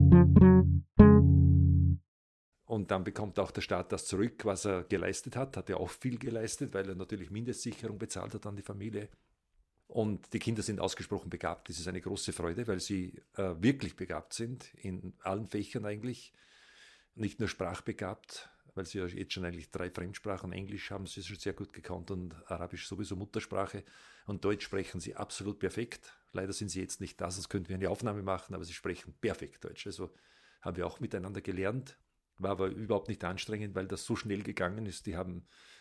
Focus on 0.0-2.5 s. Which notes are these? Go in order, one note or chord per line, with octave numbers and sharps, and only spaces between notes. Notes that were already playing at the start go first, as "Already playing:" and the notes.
Already playing: F2 C#3
F3
G#3
F#3
F2 C#3 G#3